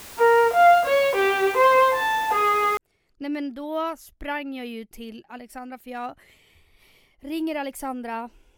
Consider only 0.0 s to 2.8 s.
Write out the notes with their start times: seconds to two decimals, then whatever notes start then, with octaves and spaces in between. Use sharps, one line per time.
0.18 A#4
0.54 F5
0.86 C#5
1.16 G4
1.58 C5
1.94 A5
2.34 G#4